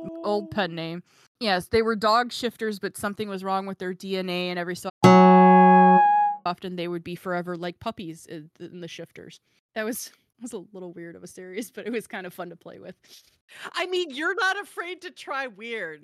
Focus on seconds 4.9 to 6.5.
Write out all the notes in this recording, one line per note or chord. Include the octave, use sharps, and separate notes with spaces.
F#3 G#5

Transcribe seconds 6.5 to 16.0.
often they would be forever like puppies in in the shifters. That was was a little weird of a series, but it was kind of fun to play with. I mean, you're not afraid to try weird.